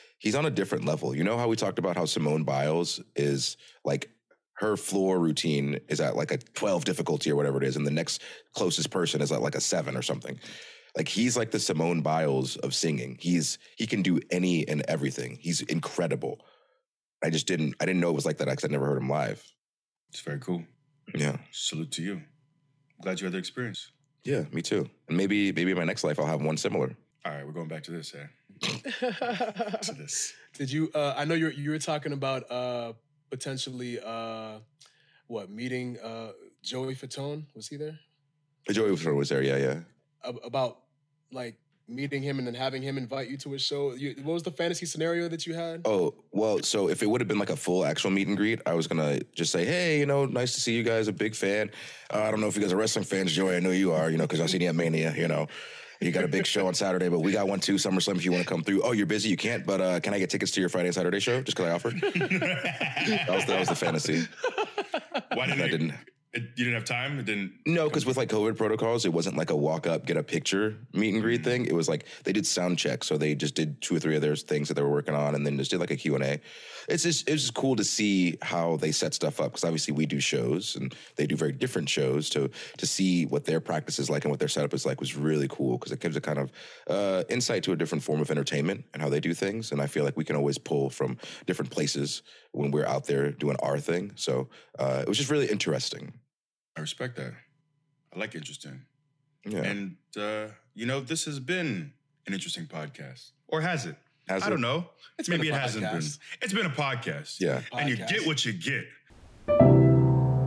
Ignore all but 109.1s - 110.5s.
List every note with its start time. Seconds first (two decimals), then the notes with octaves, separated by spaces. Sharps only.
109.48 D5
109.59 D2 C3 E3 G3 E5